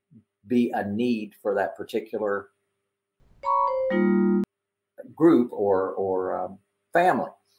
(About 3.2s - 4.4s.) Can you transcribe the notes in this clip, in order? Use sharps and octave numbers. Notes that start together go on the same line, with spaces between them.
C#5 A#5 B5 C#6
C5
G3 A#3 D#4 F4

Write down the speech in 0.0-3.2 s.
be a need for that particular